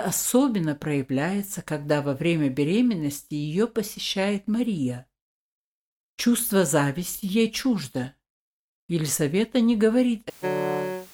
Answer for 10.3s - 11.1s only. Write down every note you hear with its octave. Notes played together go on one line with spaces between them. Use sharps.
D3 F#3